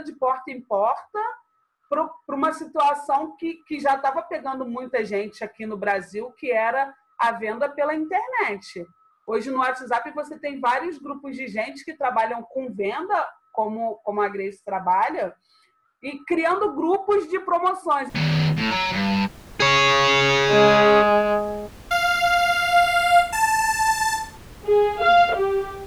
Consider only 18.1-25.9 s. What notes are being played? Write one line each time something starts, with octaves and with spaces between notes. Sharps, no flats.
D#3 B3
A2
C#5 A#5
G2
G#4 C#5
G#3
F5
A5
G#4
F5
G4